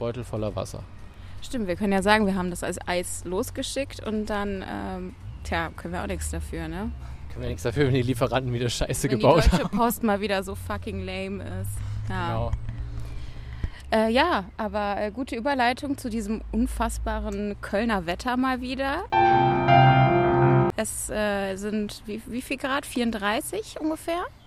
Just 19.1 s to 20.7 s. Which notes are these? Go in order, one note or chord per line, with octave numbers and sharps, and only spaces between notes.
A#2 G5 A5
C2
C2
C2 F5 G5
C2
F3
C2
C2